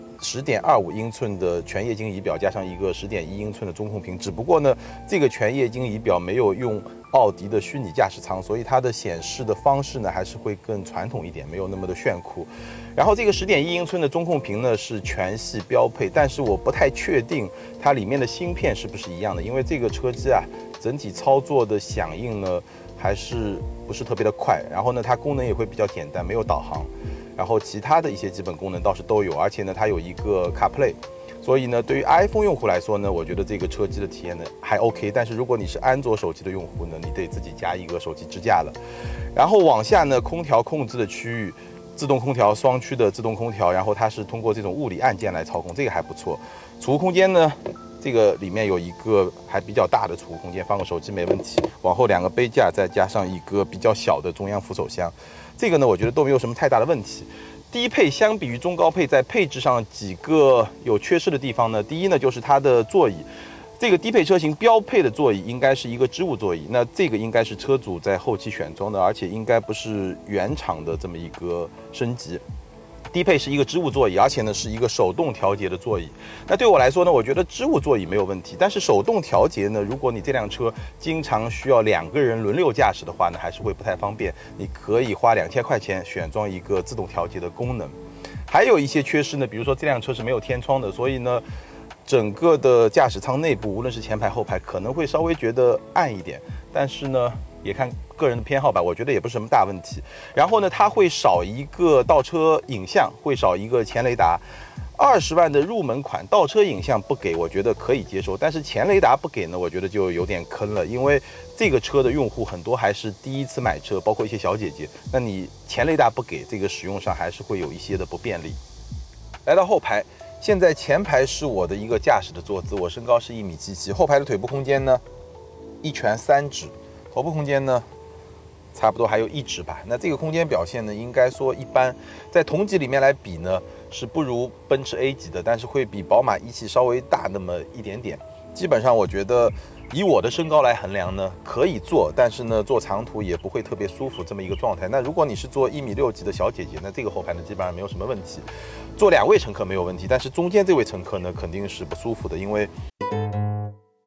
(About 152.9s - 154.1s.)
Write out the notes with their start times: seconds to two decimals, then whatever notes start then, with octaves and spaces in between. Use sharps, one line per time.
153.01 B4
153.11 G#2 A4
153.32 G#2